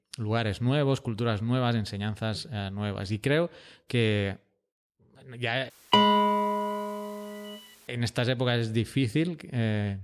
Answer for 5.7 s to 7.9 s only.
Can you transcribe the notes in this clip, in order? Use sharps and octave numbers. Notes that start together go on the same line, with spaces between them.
G#3 B5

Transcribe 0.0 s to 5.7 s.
lugares nuevos, culturas nuevas, enseñanzas nuevas. Y creo que ya